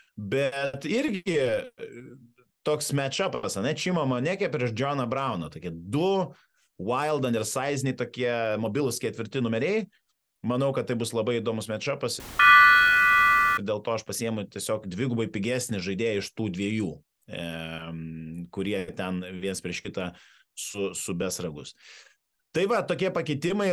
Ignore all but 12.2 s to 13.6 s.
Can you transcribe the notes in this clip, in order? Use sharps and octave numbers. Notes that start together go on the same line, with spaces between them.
D6 F6 F#6 A6 B6 D#7